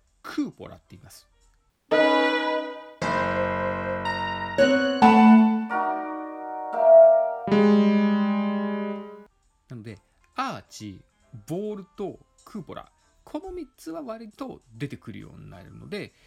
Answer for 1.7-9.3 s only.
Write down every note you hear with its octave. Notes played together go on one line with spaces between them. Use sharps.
C#4 D#4 B4
F#1 C5
A#5
B3 C4 C#5 F#6
A3 F#5 A5 B5
D#4 F#4 A#4 D5
G4 A#4 E5 F5
G3 G#3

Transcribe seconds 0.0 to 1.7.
クーポラって言います。